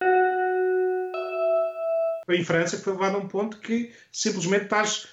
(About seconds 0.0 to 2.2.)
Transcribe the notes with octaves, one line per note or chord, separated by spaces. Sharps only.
F#4
E5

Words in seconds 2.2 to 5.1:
Em França, foi levado a um ponto que simplesmente estás.